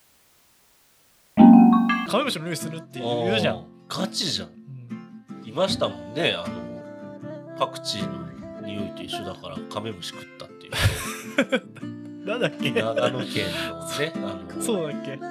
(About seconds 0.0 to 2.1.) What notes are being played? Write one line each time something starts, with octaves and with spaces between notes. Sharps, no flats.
F#3 G#3 A#3 C4 C#4
F#5
C#6
D6 G#6 C7 E7 G7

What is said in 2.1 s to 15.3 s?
カメムシの匂いするって言うじゃん。ガチじゃん。うんいましたもんね、あの、パクチーの匂いと一緒だからカメムシ食ったっていう。なんだっけ？長野県のね、あの、そうだっけ？